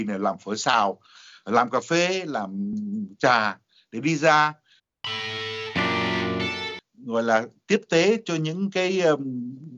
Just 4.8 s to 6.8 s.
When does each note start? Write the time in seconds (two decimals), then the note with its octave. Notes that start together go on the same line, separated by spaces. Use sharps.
5.05 A4 B5
5.76 F#2 A#2 D4 F4 G4
6.41 A4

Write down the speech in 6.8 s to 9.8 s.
gọi là tiếp tế cho những cái um,